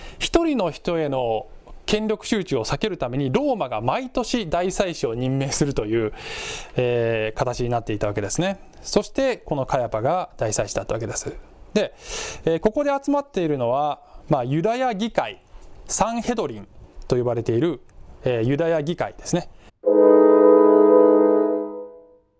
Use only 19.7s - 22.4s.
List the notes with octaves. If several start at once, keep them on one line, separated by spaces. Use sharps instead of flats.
G#3 D#4 E4 G#4 A4 B4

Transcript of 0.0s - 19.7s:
一人の人への権力集中を避けるためにローマが毎年大祭司を任命するという、えー、形になっていたわけですね。そしてこのカヤパが大祭司だったわけです。で、えー、ここで集まっているのは、まあ、ユダヤ議会、サンヘドリンと呼ばれている、えー、ユダヤ議会ですね。